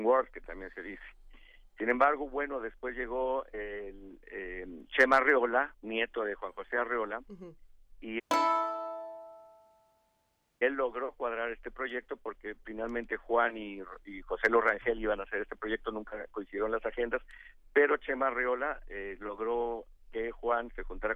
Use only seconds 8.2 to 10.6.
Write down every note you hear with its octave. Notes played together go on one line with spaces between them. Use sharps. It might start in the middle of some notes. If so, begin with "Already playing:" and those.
E4 A4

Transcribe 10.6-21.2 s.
él logró cuadrar este proyecto porque finalmente Juan y, José Lorangel iban a hacer este proyecto nunca coincidieron las agendas pero Chema Arreola eh, logró que Juan se juntara